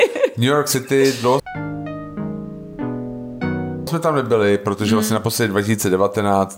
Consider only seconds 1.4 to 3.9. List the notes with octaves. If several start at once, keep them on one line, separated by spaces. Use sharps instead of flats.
F#5
G#2 D#3 A#3 D4 F5
D#5
F#2 D#3 G#3
B2 G#3 B3 D4
F#2 D#3 F#3 B3 F#5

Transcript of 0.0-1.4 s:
New York City, dlouho